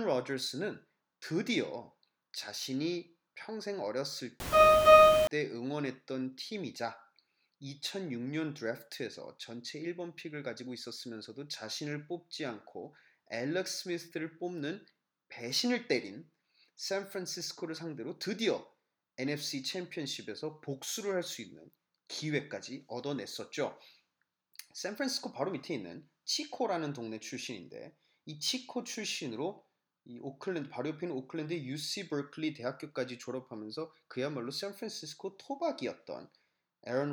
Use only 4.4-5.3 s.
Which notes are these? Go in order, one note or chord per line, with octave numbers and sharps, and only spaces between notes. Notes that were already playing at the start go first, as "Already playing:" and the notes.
D#5
D#5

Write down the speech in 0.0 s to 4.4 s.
로저스는 드디어 자신이 평생 어렸을